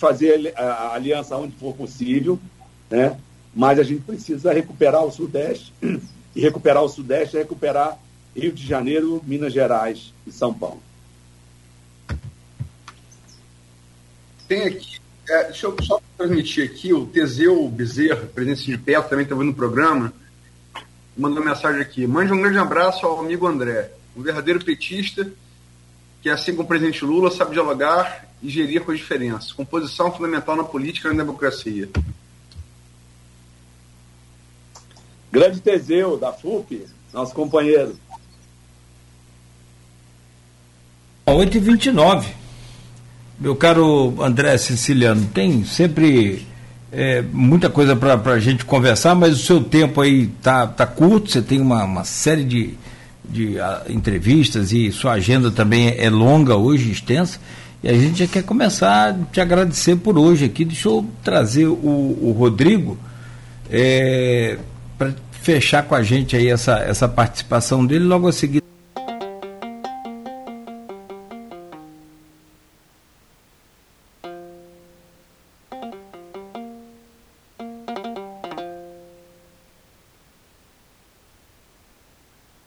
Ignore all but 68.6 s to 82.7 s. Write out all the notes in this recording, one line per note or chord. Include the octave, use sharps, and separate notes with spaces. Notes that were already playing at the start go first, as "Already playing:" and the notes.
Already playing: F3
C4
A#3
G3
G3
A#3
C4
A#3
C4
A#3
A#3
G3
G3
A#3
F3
D#3
F3
C4
A#3
G3
F3
G3
A#3
A#3
A#3
G3
A#3
G3
F3
D#3
F3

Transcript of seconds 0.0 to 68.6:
fazer a aliança onde for possível, né? mas a gente precisa recuperar o Sudeste, e recuperar o Sudeste é recuperar Rio de Janeiro, Minas Gerais e São Paulo. Tem aqui, é, deixa eu só transmitir aqui, o Teseu Bezerra, presidente de perto, também está vendo o programa, mandou mensagem aqui. Mande um grande abraço ao amigo André, um verdadeiro petista que, assim como o presidente Lula, sabe dialogar e gerir com as diferenças. Composição fundamental na política e na democracia. Grande Teseu, da FUP, nosso companheiro. 8h29. Meu caro André Siciliano, tem sempre é, muita coisa para a gente conversar, mas o seu tempo aí tá, tá curto, você tem uma, uma série de, de a, entrevistas e sua agenda também é longa hoje, extensa. E a gente já quer começar a te agradecer por hoje aqui. Deixa eu trazer o, o Rodrigo é, para fechar com a gente aí essa, essa participação dele. Logo a seguir